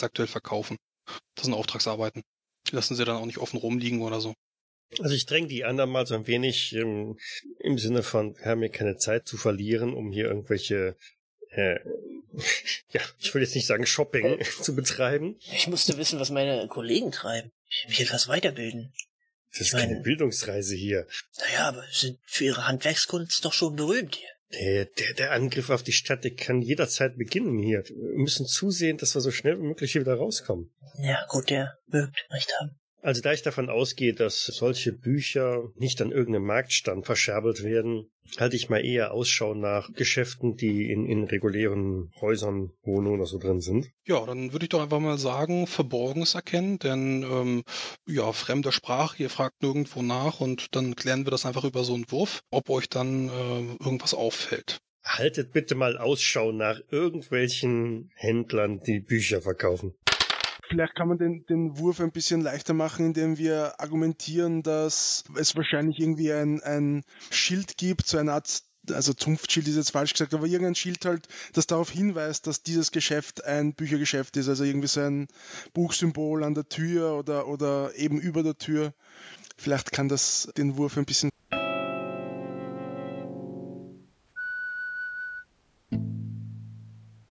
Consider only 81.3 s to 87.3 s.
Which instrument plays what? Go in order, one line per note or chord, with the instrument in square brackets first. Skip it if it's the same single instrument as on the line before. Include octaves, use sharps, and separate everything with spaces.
[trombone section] A#2 C#3 F#3 [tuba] C4 [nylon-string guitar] C#4 E4 [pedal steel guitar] E5
[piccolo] F#6
[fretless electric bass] A2 E3 A3 C4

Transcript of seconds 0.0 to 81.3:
aktuell verkaufen. Das sind Auftragsarbeiten. Die lassen sie dann auch nicht offen rumliegen oder so. Also ich dränge die anderen mal so ein wenig im, im Sinne von, wir haben hier keine Zeit zu verlieren, um hier irgendwelche äh, ja, ich will jetzt nicht sagen Shopping zu betreiben. Ich musste wissen, was meine Kollegen treiben. Ich mich etwas weiterbilden. Das ist keine Bildungsreise hier. Naja, aber sind für ihre Handwerkskunst doch schon berühmt hier. Der, der, der Angriff auf die Stadt, der kann jederzeit beginnen hier. Wir müssen zusehen, dass wir so schnell wie möglich hier wieder rauskommen. Ja, gut, der mögt recht haben. Also da ich davon ausgehe, dass solche Bücher nicht an irgendeinem Marktstand verscherbelt werden, halte ich mal eher Ausschau nach Geschäften, die in, in regulären Häusern, Wohnungen oder so drin sind. Ja, dann würde ich doch einfach mal sagen, Verborgenes erkennen, denn ähm, ja, fremde Sprache, ihr fragt nirgendwo nach und dann klären wir das einfach über so einen Wurf, ob euch dann äh, irgendwas auffällt. Haltet bitte mal Ausschau nach irgendwelchen Händlern, die Bücher verkaufen. Vielleicht kann man den, den Wurf ein bisschen leichter machen, indem wir argumentieren, dass es wahrscheinlich irgendwie ein, ein Schild gibt, so eine Art also Zunftschild ist jetzt falsch gesagt, aber irgendein Schild halt, das darauf hinweist, dass dieses Geschäft ein Büchergeschäft ist, also irgendwie so ein Buchsymbol an der Tür oder, oder eben über der Tür. Vielleicht kann das den Wurf ein bisschen